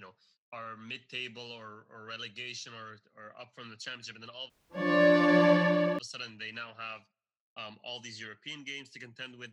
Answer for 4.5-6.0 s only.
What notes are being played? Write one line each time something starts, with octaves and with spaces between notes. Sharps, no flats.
F3 D4 C#5 D5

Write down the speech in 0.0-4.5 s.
know are mid-table or or relegation or or up from the championship, and then all of